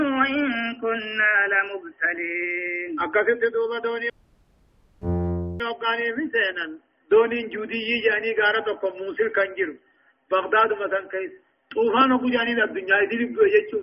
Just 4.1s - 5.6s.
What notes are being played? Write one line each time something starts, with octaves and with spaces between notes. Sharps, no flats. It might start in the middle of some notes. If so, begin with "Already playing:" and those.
F2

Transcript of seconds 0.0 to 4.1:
وإن كنا لمبتلين. أكثت دوبا دوني